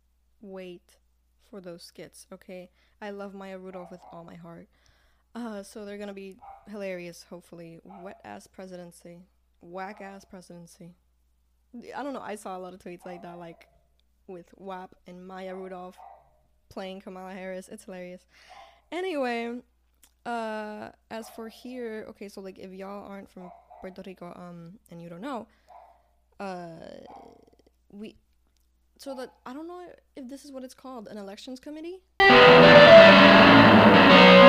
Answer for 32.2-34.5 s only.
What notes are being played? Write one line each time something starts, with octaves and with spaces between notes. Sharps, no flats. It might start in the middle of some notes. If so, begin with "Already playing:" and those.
Already playing: G4
B3
E2
A2 D5
A2 D5
E5
G3 D5
C#4
A2
A2
G2
G2
F#3
B3 C#5